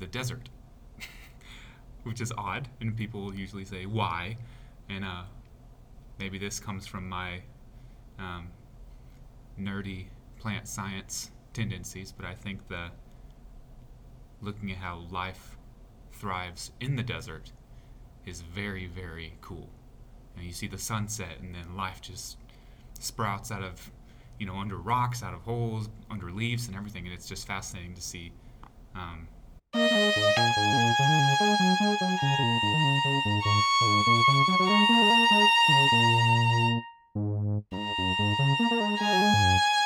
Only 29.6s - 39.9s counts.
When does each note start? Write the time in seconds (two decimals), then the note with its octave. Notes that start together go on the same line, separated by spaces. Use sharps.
29.74 A#3 D#5
29.91 A#3
29.95 G#3
30.16 G#2
30.37 A#2 G#5
30.57 G#2
30.73 C#3
30.77 A#2
30.99 C#3
31.09 D#3
31.19 C#3
31.40 G#3
31.59 F#3
31.80 G#3
32.01 F#3
32.22 C#3 A#5
32.38 C#3
32.43 A#2
32.63 G#2
32.74 D#3
32.84 C#3
33.05 C#3
33.25 G#2
33.45 G#2 C#6
33.81 A#2
33.87 G#2
34.07 A#2
34.28 C#3
34.48 F#3
34.59 F#3
34.69 G#3 A#5
34.89 A#3
35.02 G#3
35.10 A#3
35.31 G#3
35.68 D#3
35.72 C#3
35.92 A#2
37.15 G#2
37.72 F#2
37.78 G#2 A#5
37.98 F#2
38.19 G#2
38.39 C#3
38.59 A#3
38.71 A#3
38.81 G#3
39.00 G#3 G#5
39.13 F#3
39.22 G#3
39.34 G#2
39.43 F#2